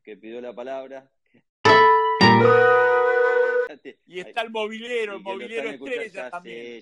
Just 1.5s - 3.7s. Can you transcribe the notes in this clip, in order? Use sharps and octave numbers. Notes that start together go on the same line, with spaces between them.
A4 E5 B5
A#2 G3 A#4 A#5
F#4 A#4 B4 D#6